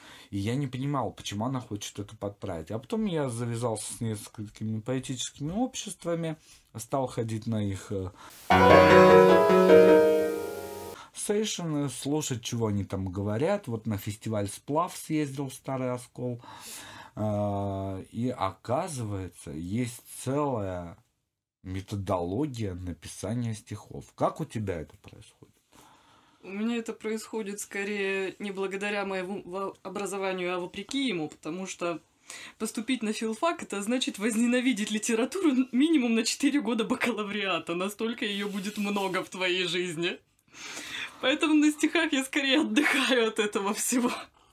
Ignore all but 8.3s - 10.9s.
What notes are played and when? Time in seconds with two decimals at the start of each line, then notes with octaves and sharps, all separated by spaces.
8.50 F#2 F#5
8.60 B4
8.70 D#3 C#5
8.90 F#3 B4
9.09 F#3 A#4
9.28 E4 G#4
9.49 F#3
9.69 D#4 A#4
9.87 D#4 A#4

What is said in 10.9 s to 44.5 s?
сейшены, слушать, чего они там говорят. Вот на фестиваль «Сплав» съездил в Старый Оскол. А, И оказывается, есть целая методология написания стихов. Как у тебя это происходит? У меня это происходит скорее не благодаря моему образованию, а вопреки ему, потому что поступить на филфак это значит возненавидеть литературу минимум на 4 года бакалавриата. Настолько ее будет много в твоей жизни. Поэтому на стихах я скорее отдыхаю от этого всего,